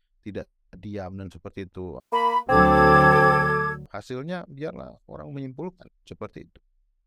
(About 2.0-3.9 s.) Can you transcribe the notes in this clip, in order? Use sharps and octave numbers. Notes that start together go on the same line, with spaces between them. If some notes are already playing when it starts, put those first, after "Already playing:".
A#3 B5
D2 D3 F#3 C4 A4 D6 G#6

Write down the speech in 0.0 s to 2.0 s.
tidak diam dan seperti itu.